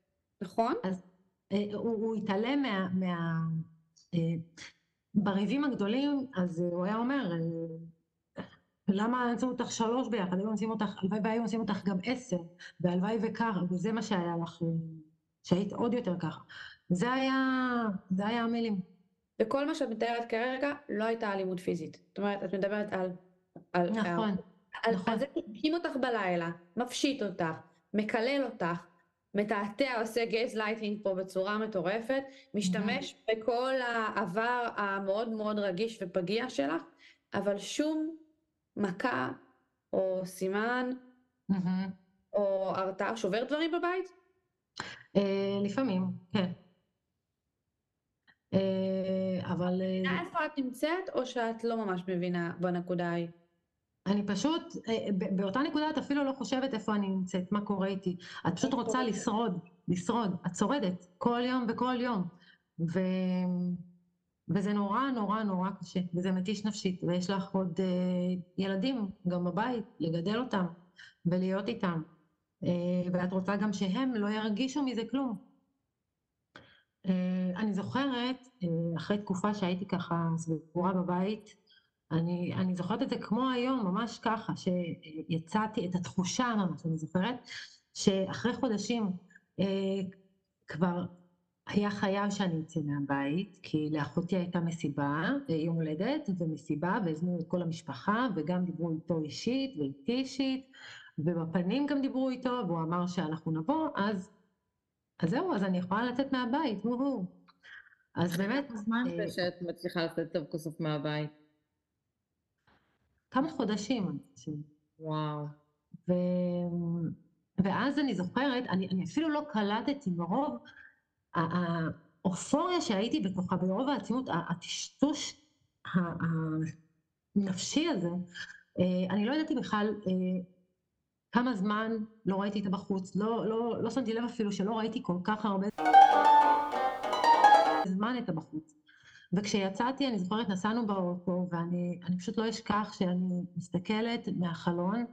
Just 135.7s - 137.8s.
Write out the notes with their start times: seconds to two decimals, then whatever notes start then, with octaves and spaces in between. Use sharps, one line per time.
135.78 D#3 F#3
135.85 F#5
135.93 G5
136.01 G#5
136.09 B2 G#3 B3 D4
136.25 A5
136.41 C#3 F3 A#3 D4
136.72 B2 G3 C4
137.03 B2 G#3
137.13 B5
137.24 A#5
137.33 F3 G#3
137.44 G#5
137.54 E5
137.65 C3 D#3